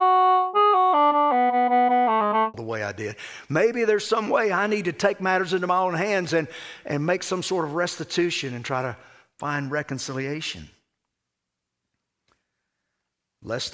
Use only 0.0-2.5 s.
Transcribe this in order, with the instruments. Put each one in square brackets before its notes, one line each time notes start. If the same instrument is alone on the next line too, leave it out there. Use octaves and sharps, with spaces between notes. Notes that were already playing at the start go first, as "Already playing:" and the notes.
Already playing: [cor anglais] F#4
G#4
F#4
D4
D4
B3
B3
B3
B3
A3
G#3
A3